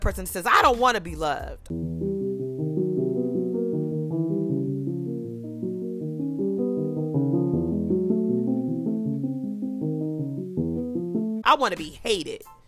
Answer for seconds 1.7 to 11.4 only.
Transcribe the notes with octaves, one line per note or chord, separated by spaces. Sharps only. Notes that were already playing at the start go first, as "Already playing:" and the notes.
Already playing: E2
E3
G3
C3
C3
D#3
F#3
C3
B3
F#3
A#3
D#3
D#3
E3
G3
C#3
C#3
F3
A#3
A#2
D#4
F#3
A#3
D#3
C#4
G3
B3
D#3
D#3
C#3
F3
E2
G#3
F#3
A3
B2
C4
E3
A3
C#3
C4
G#3
C4
D#3
D#4
C#3
F#3
E2
B3
F3
A3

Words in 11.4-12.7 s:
I want to be hated.